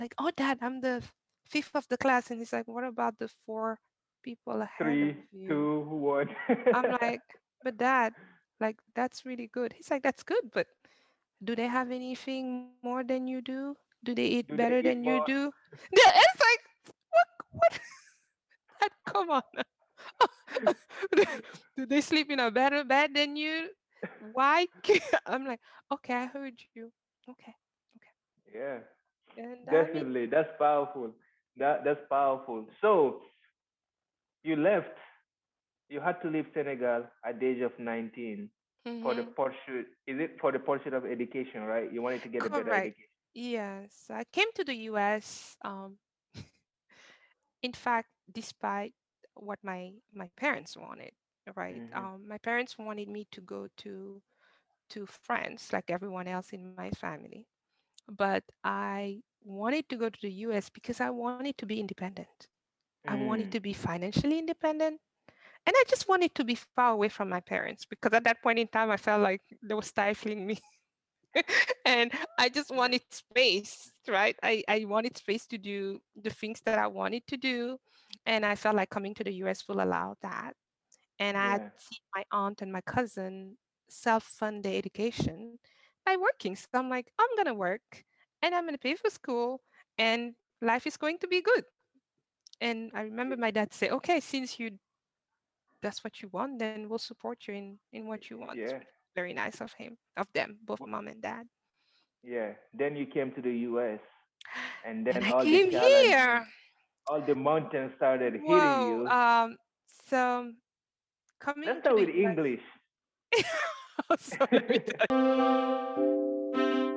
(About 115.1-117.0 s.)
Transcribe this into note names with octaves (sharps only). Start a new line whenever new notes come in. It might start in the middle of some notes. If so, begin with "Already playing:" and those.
Already playing: C4 B4 E5 G5 D6
B4 E5 G5 D6
D4 G4 C5 E5
C4 D4 G4 C5 E5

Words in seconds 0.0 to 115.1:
like, "Oh, Dad, I'm the fifth of the class," and he's like, "What about the four people ahead Three, of you?" two, one. I'm like, "But Dad, like that's really good." He's like, "That's good, but do they have anything more than you do? Do they eat Do they better eat than you do?" Yeah, it's like, what? What? Come on. do they sleep in a better bed than you? Why? I'm like, okay, I heard you. Okay, okay. yeah. and I mean, Definitely, that's powerful. That that's powerful. So you left. You had to leave Senegal at the age of 19 for the mhm. pursuit. Is it for the pursuit of education, right? You wanted to get a better Correct. education. Yes, I came to the US. Um, in fact, despite what my my parents wanted, right? Mhm. Um, my parents wanted me to go to to France, like everyone else in my family, but I wanted to go to the US because I wanted to be independent. I wanted Mm. to be financially independent, and I just wanted to be far away from my parents because at that point in time, I felt like they were stifling me. and I just wanted space, right? I, I wanted space to do the things that I wanted to do. And I felt like coming to the US will allow that. And I Yeah. had seen my aunt and my cousin self fund their education by working. So I'm like, I'm going to work and I'm going to pay for school and life is going to be good. And I remember my dad say, okay, since you that's what you want, then we'll support you in in what you want. Yeah. Very nice of him, of them, both mom and dad. Yeah. Then you came to the US and then And I all the came challenges, here. all the mountains started hitting Whoa. you. Um. So coming Let's to start the with. English. so let me tell